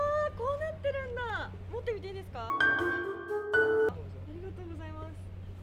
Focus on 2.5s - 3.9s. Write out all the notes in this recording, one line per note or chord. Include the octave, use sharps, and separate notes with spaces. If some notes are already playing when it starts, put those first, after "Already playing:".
Already playing: C#6
G6
F4 G6
G4
G#4
A4 F#6